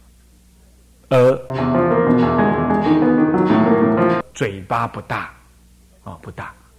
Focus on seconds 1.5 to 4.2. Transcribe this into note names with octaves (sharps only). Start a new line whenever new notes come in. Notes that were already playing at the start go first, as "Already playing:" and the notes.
Already playing: C3
E2
F3
A#3
B2
E2
G#3
E2
G#3
D#3
B3
D#3
F#3
A2
A#3
A2
F3